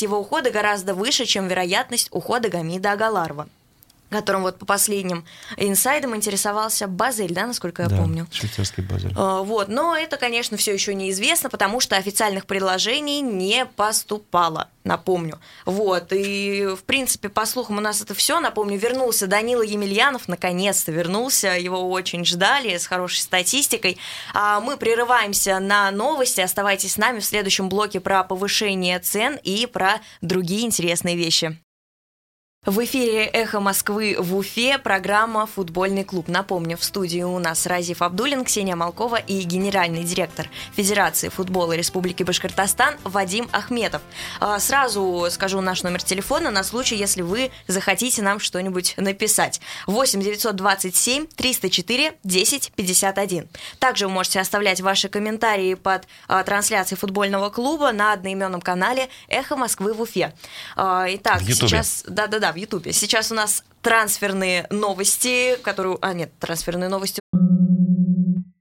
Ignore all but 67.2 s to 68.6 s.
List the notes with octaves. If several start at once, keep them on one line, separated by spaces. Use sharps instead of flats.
F3 F#3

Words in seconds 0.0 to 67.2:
его ухода гораздо выше, чем вероятность ухода Гамида Агаларова которым вот по последним инсайдам интересовался Базель, да, насколько я да, помню. швейцарский Базель. Вот, но это, конечно, все еще неизвестно, потому что официальных предложений не поступало, напомню. Вот, и, в принципе, по слухам у нас это все, напомню, вернулся Данила Емельянов, наконец-то вернулся, его очень ждали, с хорошей статистикой. А мы прерываемся на новости, оставайтесь с нами в следующем блоке про повышение цен и про другие интересные вещи. В эфире «Эхо Москвы» в Уфе программа «Футбольный клуб». Напомню, в студии у нас Разиф Абдулин, Ксения Малкова и генеральный директор Федерации футбола Республики Башкортостан Вадим Ахметов. Сразу скажу наш номер телефона на случай, если вы захотите нам что-нибудь написать. 8 927 304 10 51. Также вы можете оставлять ваши комментарии под трансляцией футбольного клуба на одноименном канале «Эхо Москвы» в Уфе. Итак, сейчас... Да-да-да, в Ютубе. Сейчас у нас трансферные новости, которые... А, нет, трансферные новости